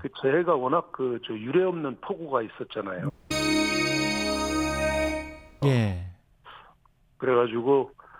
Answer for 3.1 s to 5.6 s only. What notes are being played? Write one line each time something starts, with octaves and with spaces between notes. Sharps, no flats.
C#2 D#4 D#6 C#7